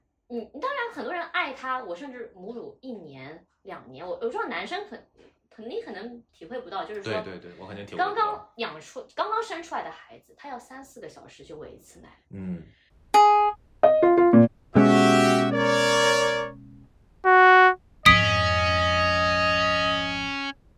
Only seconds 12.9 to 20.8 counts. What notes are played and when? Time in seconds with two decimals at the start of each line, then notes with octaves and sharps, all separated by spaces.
13.14 G#4
13.83 D#5
14.02 F4
14.17 F4
14.33 A#2
14.75 B2 G#3 C#4 F#4 G4 E5
15.52 A#4 C#5 D5
17.26 F#4
18.06 G#1 F2 C#4 D#5 D#6 B6 D7